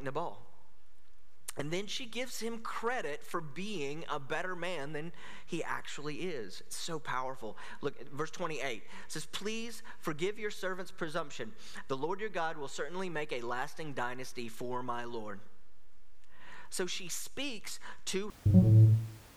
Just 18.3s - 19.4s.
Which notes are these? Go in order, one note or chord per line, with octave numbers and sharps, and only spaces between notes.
G#2
F#3
A2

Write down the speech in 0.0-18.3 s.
Nabal. And then she gives him credit for being a better man than he actually is. It's so powerful. Look at verse 28. It says, Please forgive your servant's presumption. The Lord your God will certainly make a lasting dynasty for my Lord. So she speaks to